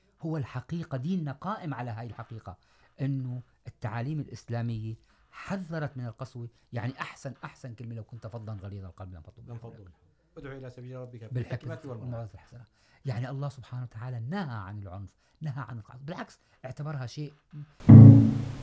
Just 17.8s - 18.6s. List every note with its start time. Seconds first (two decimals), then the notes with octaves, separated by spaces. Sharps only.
17.89 A2 C#3